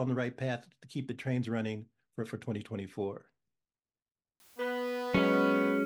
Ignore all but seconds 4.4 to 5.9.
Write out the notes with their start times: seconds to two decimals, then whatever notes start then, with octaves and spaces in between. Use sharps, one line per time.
4.58 B3 B4
5.14 F#3 G#3 C#4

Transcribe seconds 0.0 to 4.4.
on the right path to keep the trains running for, for 2024.